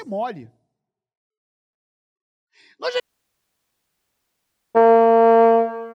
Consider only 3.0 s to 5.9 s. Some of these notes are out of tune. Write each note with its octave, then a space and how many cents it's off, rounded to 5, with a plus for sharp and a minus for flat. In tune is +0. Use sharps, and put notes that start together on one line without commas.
A#3 -35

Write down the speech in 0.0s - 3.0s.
é mole. Nós já